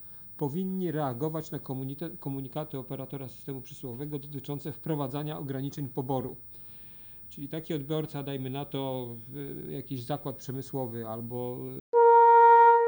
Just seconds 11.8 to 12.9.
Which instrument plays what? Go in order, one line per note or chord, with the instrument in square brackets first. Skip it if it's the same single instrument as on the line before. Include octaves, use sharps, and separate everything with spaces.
[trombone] A#4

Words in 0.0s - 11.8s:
powinni reagować na komunikaty operatora systemu przesyłowego dotyczące wprowadzania ograniczeń poboru. Czyli taki odbiorca, dajmy na to y, jakiś zakład przemysłowy albo